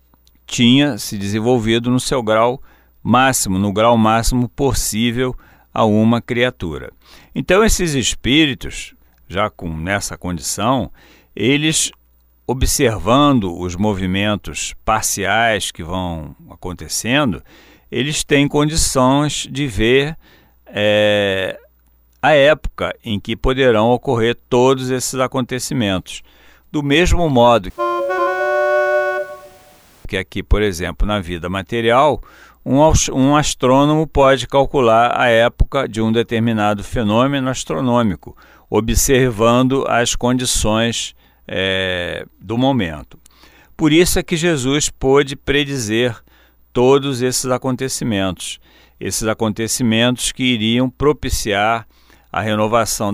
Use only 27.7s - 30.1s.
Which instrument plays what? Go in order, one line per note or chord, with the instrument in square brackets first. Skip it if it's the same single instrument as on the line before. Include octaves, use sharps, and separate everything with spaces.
[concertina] F4 [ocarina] D5
[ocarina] C#5
[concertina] F#4
[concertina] F4 [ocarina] C#5
[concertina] F#4
[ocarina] D5